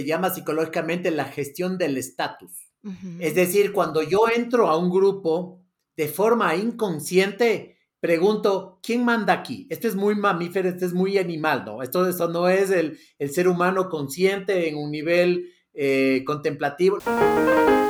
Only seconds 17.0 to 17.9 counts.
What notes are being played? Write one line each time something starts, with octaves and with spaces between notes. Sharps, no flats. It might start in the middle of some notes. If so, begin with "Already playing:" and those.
A#3 A#4
A#4
D#2 G#4
D#4 A#4
C5
D#4 A#4
C4 G#4